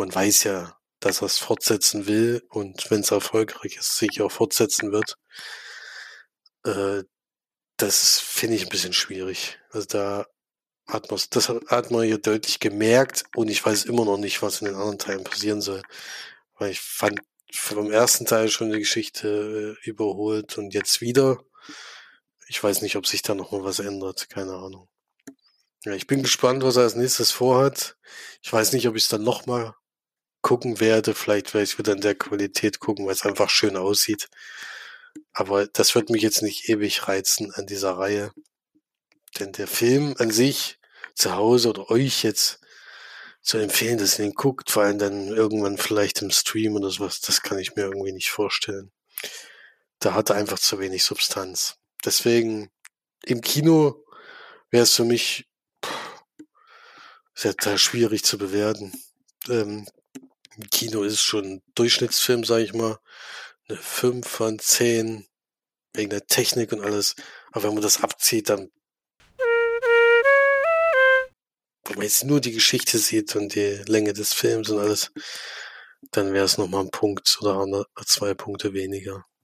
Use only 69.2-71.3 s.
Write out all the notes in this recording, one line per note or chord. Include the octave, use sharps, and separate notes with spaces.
C5
A#4
C5
A#4
C#5
E5
C5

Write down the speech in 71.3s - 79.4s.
wenn man jetzt nur die Geschichte sieht und die Länge des Films und alles, dann wäre es nochmal ein Punkt oder zwei Punkte weniger.